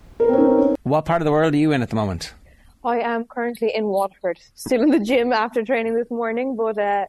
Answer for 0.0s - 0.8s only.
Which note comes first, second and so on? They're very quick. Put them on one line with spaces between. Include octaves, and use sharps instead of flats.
A#4 B4 C4 C#4 D#4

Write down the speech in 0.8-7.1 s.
What part of the world are you in at the moment? I am currently in Waterford, still in the gym after training this morning, but uh,